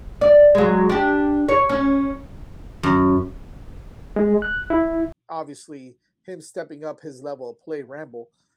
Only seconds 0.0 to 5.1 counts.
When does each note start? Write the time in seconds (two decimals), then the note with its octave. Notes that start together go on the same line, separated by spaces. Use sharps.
0.21 D5
0.55 F#3 G#3
0.89 D4 G4
1.49 C#5
1.69 C#4
2.83 F#2
4.16 G#3
4.42 F#6
4.70 E4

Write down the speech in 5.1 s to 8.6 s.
obviously him stepping up his level of play, Rambo,